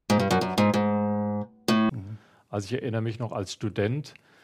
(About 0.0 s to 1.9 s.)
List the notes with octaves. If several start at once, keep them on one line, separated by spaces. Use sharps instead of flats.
G#2
G2
F#2
F#2
G#2
G#2
A2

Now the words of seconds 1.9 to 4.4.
Mhm. Also ich erinnere mich noch als Student,